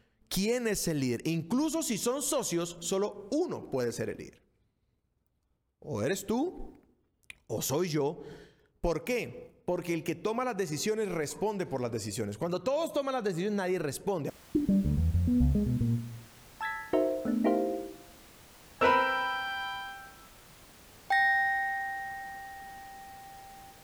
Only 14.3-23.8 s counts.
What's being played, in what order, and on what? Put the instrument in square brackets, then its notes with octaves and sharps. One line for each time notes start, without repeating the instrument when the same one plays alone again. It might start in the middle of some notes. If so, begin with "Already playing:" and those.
[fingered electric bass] D4
G3
D2
E2
F2
B3
C#2
G#3
B2
A#2
[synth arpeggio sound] A5 E6 G#6 A6 B6
D#4 F#4 A#4 C5 E5
A3 B3 D4
D#4 E4 G4 A#4 C5 F5
[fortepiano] C4 A#4 B4 [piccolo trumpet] G5 [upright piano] B5 E6
[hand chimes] G5 A#6